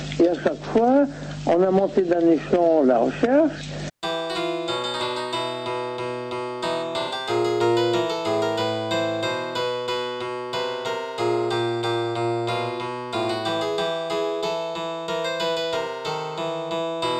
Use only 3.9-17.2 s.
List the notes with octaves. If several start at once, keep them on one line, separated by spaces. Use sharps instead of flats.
E3 G4
F#4
E3 F4
B2 C#4
C#4
D#4
B2 D4
D#4
B2 E4
B2
B2
B2
E3 D#4
C3 D4
G4
A#2 G#4
G#4
A#2 A#4
B4
E3 A#4
A4
A2 G#4
A#4
A2 B4
E3 C5
B2 C5
B2 B4
B2 B4
B2
C3 B4
C3 A#4
A#2 G#4
A#2 G4
A#2 G4
A#2
B2 F4
B2
A2 F4
F#4
E3 G4
G#4
E3 G4
E3 G#4
E3 A4
E3
E3 A#4
C5
E3 B4
B4
C3 A#4
D#3 A4
E3
E3
B2 E4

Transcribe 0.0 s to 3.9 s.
et à chaque fois on a monté d'un échelon la recherche